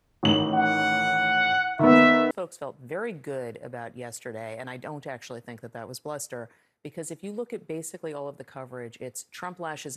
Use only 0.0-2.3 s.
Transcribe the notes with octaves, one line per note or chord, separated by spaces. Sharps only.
A1 D#3 F#7
F#5
D#3 B3 E5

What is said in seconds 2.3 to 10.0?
folks felt very good about yesterday, and I don't actually think that that was bluster. Because if you look at basically all of the coverage, it's Trump lashes